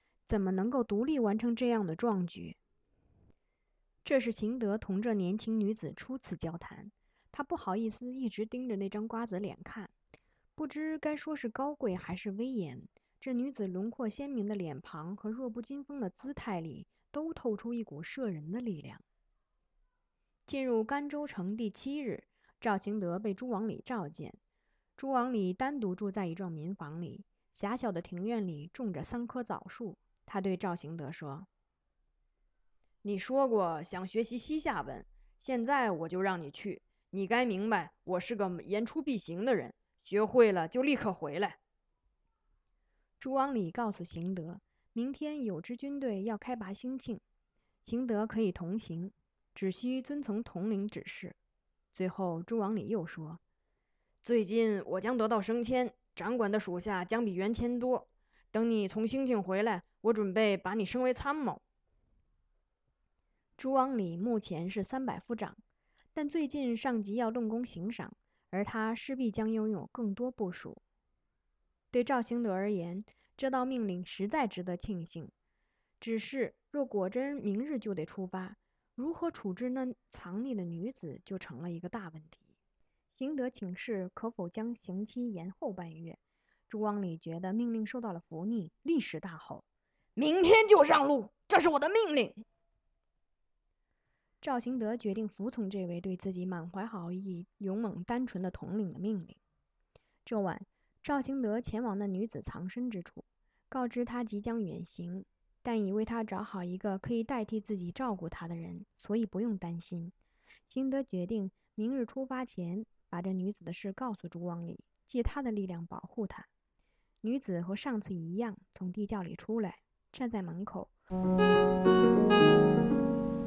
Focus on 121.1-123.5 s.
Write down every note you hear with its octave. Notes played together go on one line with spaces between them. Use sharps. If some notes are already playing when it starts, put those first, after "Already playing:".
Already playing: F#3
F#3
G#4
F#3
A#3 F#4
A#3
G#3
G#4
D#3
F#3
A#3
C#4